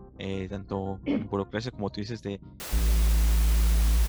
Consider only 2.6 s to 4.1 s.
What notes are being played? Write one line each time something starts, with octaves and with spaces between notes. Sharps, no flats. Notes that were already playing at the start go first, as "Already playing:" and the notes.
A1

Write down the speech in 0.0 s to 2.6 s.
eh, tanto en burocracia como tú dices, de